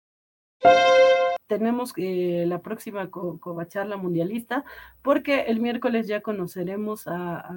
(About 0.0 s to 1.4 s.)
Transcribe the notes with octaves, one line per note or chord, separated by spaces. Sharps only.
C5 F5